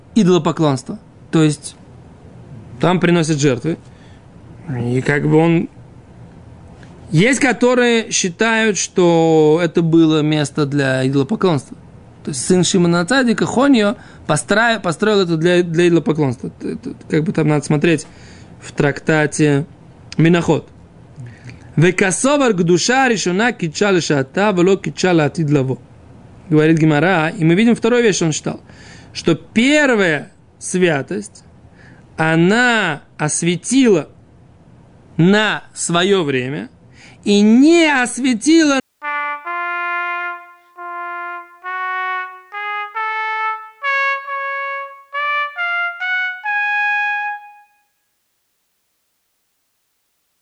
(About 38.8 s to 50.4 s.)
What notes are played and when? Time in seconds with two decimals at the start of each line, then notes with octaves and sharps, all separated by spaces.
39.03 D4
39.46 F4
40.78 F4
41.65 F#4
42.53 G#4
42.96 A4
43.84 C#5
44.27 C#5
45.14 D5
45.57 F5
46.01 F#5
46.46 G#5